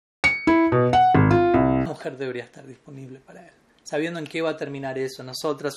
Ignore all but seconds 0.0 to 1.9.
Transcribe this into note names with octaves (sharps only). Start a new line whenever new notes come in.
C#7
E4
B2
F#5
G#1
F4
C2